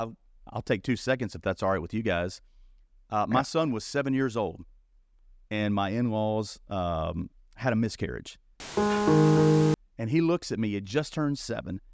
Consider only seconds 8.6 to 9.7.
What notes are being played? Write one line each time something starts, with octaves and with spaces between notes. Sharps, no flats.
G#3
D#3
D#3